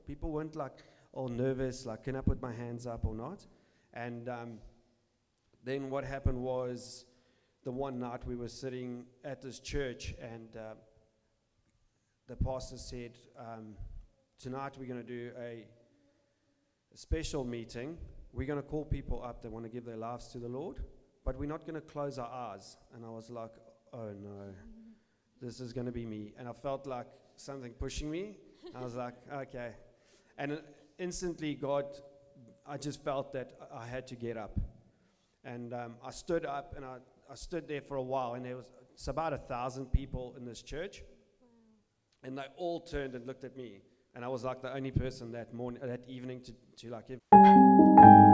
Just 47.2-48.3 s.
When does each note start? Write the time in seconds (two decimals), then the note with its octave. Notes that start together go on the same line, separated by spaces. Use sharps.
47.32 G3 G#5
47.56 C4
47.79 D#4
47.97 G#5
48.03 G#2 G5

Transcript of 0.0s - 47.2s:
People weren't like all nervous, like, can I put my hands up or not? And um, then what happened was the one night we were sitting at this church, and uh, the pastor said, um, Tonight we're going to do a, a special meeting. We're going to call people up that want to give their lives to the Lord, but we're not going to close our eyes. And I was like, Oh no, this is going to be me. And I felt like something pushing me. I was like, Okay. And instantly, God, I just felt that I had to get up. And um, I stood up and I, I stood there for a while, and there was it's about a thousand people in this church. And they all turned and looked at me. And I was like the only person that morning, that evening to, to like give